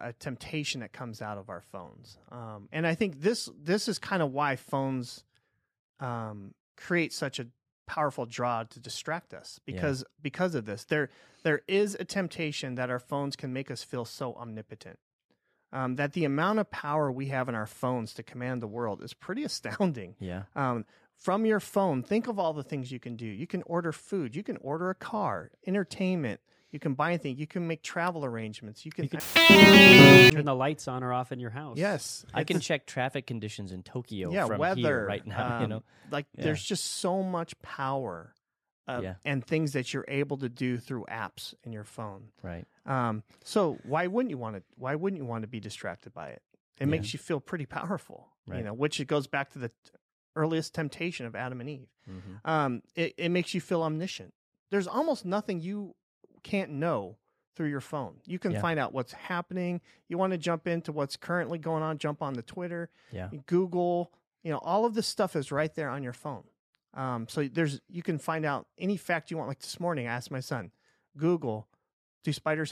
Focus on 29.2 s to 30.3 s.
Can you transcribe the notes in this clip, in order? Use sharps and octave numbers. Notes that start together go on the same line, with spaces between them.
E4
G3
D#4
G3
G3 C#4
B2
B3
C#3
B2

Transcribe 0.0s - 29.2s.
a temptation that comes out of our phones, um, and I think this this is kind of why phones um, create such a powerful draw to distract us because yeah. because of this there there is a temptation that our phones can make us feel so omnipotent um, that the amount of power we have in our phones to command the world is pretty astounding. Yeah. Um, from your phone, think of all the things you can do. You can order food. You can order a car, entertainment. You can buy anything. You can make travel arrangements. You can, you can